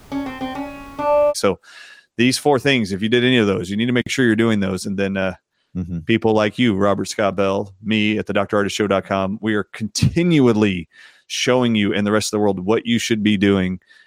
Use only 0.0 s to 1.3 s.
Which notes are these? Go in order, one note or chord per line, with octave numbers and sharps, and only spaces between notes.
C#4
C4
C4
C#4
D4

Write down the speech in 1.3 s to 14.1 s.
So, these four things, if you did any of those, you need to make sure you're doing those. And then, uh, mm-hmm. people like you, Robert Scott Bell, me at the drardisshow.com, we are continually showing you and the rest of the world what you should be doing